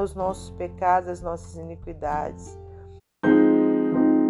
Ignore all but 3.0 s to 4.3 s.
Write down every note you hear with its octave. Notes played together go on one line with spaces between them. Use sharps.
F3 G#3 C4 D#4 G6
F3 G#3 C4 D#4